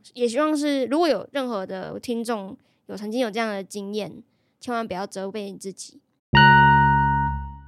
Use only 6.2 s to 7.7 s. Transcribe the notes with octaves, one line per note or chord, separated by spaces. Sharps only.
C#2 A#5 F#6